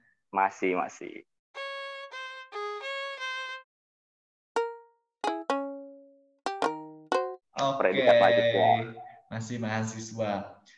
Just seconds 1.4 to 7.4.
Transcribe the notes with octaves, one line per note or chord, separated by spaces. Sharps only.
C#5
C5
G#4
C#5
C5
A#4
E4 G#4
C#4
G4
D#3 F4 A#4
F#4 C5